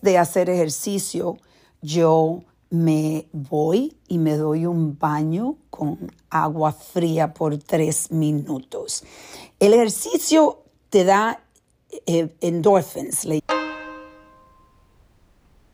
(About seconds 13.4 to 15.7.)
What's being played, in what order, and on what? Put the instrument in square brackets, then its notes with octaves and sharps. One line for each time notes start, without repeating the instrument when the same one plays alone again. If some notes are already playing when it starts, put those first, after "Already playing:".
[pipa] D#4 C5